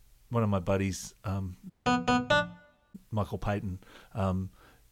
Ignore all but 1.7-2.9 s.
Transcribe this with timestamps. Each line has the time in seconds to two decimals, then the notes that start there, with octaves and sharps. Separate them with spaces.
1.86 B3
2.08 B3
2.30 D4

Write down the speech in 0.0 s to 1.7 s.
one of my buddies, um,